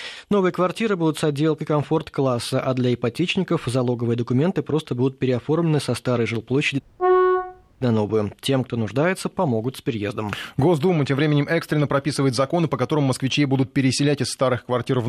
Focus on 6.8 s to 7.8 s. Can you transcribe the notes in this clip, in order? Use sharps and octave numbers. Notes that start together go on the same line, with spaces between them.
F#4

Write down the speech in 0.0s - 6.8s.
Новые квартиры будут с отделкой комфорт-класса, а для ипотечников залоговые документы просто будут переоформлены со старой жилплощади